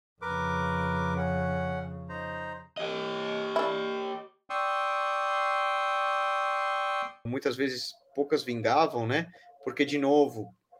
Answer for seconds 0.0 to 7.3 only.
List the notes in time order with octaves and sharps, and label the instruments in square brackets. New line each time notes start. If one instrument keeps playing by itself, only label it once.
[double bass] F2 C#3 [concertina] A#4 B4 D6
[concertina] C#4 F#5
D#4 C5 A#5
[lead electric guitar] G4 D#5
[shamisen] D4 E4
[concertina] D5 G5 C6 C#6 D#6 E6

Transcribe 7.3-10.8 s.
muitas vezes poucas vingavam, né? Porque, de novo,